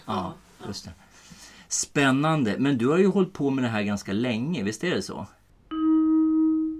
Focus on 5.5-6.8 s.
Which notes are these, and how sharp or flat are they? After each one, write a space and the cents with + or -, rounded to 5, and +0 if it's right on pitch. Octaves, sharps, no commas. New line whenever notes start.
D#4 +30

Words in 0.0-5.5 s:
Ja, Ja, just det. Spännande. Men du har ju hållit på med det här ganska länge, visst är det så?